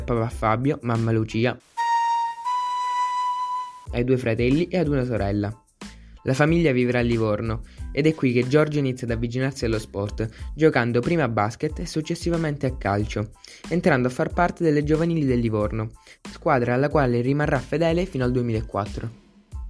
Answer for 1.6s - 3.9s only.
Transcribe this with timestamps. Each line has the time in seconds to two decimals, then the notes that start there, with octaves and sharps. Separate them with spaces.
1.77 A#5
2.45 B5